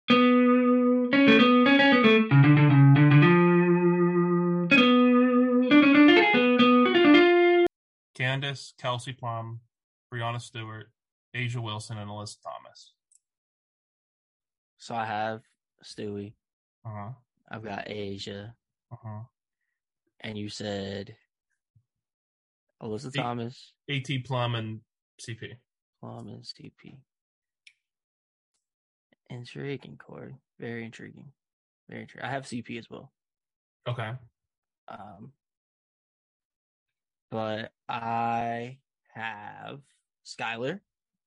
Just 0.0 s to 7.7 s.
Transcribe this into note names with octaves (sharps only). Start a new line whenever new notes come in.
B3
C#4
A3
B3
C#4
C#4
B3
A3
C#3
D3
D3
C#3
D3
D3
F3
C#4
B3
D4
C#4
D4
F4
A4
G#4
B3
B3
F#4
F4
D4
F4